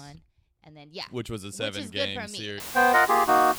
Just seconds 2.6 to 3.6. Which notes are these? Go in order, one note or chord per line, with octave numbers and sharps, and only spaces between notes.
B3 C5 G5
F4 A#4 D#5 F#5
A#3 F4 G4 G#4
A#3 D#4 F#4